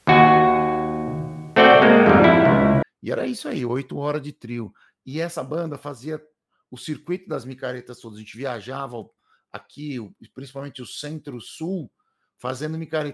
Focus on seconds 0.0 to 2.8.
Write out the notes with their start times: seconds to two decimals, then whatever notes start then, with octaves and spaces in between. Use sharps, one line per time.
0.07 D#2 F#4 G#5
1.56 A3 C4 F#4 D5 G5
1.82 G#3 A#3
2.06 F2 G#2 G3
2.24 E4
2.45 C#2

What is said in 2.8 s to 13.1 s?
E era isso aí, oito horas de trio. E essa banda fazia o circuito das micaretas todas. A gente viajava aqui, principalmente o centro-sul, fazendo micareta.